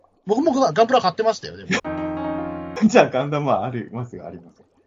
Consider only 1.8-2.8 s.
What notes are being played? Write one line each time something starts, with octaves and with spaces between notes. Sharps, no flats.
F2 D#3 D#4
D#4
C#4
D#4
F4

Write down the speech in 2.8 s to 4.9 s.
じゃあガンダムはありますよ、ありますよ。